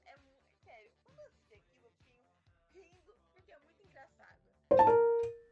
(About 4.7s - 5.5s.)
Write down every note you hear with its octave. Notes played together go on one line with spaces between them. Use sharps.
C5
A5
A#4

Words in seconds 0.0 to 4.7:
É muito sério. Quando eu assisti aquilo, eu rindo, porque é muito engraçado.